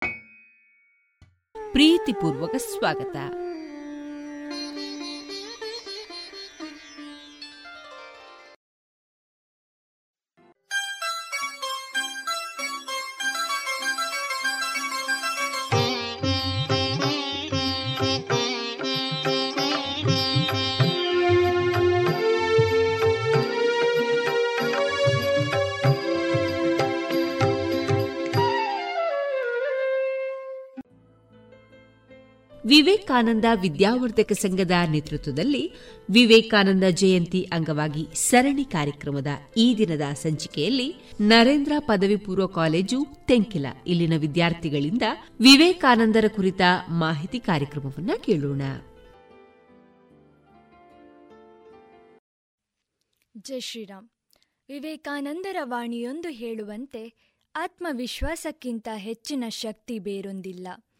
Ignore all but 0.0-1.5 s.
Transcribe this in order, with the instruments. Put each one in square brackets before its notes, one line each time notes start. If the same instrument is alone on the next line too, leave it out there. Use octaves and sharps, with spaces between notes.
[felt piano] C#7 D#7